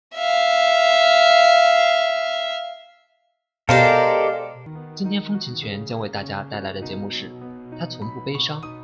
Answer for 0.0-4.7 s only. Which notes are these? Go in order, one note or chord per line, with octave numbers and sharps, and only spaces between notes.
E5 F5
B2 G#3 G4 A4 A#4 C5 D5 F5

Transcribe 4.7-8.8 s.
今天风琴泉将为大家带来的节目是：他从不悲伤，